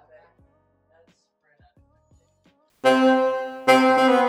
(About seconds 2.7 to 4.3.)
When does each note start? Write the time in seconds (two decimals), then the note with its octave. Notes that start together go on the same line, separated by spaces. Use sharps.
2.85 C4
3.68 C4
3.97 C4
4.09 B3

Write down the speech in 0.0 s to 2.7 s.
Okay. That's for another thing.